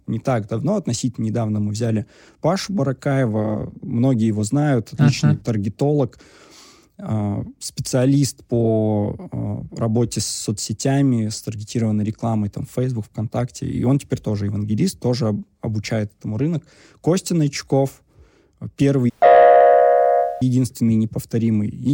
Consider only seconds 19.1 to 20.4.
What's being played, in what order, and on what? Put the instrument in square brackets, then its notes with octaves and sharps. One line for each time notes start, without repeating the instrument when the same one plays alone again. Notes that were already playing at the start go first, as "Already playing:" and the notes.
[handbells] B4 C#5 D#5 F5